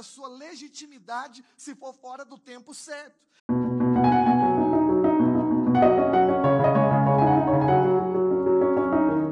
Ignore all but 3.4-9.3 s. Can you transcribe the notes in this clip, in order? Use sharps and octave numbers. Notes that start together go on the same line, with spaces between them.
B2
B2
B2
B2 F#5
G#5
B2 F#5
B2 G#5
F#3
D#4
D#4
F#3
D#4
B2
D#4
B2
B2
F#5
F#3 D#5
C#4
F#3 F#5
C#4
C#3 C#5
C#3 D#5
G#3 C#5
C#3
C#3 C#5
D#4 G#5
F#5
D#4
C#5
C#3
G#5
F#3 F#5
F#3
F#3
F#3
C#4
F#3
C#4
C#4
D#4
D#3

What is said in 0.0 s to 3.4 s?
sua legitimidade se for fora do tempo certo.